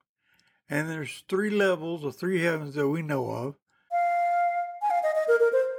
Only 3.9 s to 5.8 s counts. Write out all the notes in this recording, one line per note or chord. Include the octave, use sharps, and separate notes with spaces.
F5
G#5
F5
D#5
D#5
A#4
A#4
C5